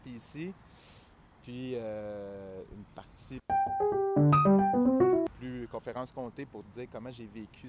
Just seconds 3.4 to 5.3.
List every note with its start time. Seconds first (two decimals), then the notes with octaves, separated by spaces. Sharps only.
3.50 G5
3.67 G5
3.80 G#4
3.92 G4
4.16 D3
4.32 D#6
4.45 G3
4.59 G5
4.73 B3
4.85 C4
5.00 F#4
5.13 E4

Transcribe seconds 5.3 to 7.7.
plus conférence comptée pour dire comment j'ai vécu